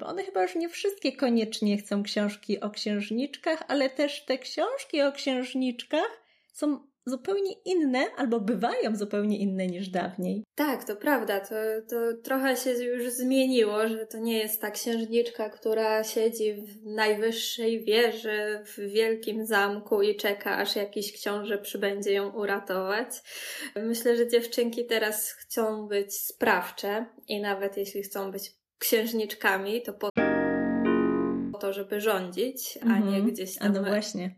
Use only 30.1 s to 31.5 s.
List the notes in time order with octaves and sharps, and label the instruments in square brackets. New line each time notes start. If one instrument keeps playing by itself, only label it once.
[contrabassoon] F#1 [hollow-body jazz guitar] A#3 F#4 G4 [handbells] D#4 D#5 G#6
[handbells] E4 F4 G#4